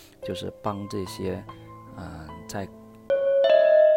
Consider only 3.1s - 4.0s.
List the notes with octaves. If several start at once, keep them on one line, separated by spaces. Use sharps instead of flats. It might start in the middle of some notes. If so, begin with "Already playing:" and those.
Already playing: C#5
E5
D#5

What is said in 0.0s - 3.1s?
就是帮这些嗯在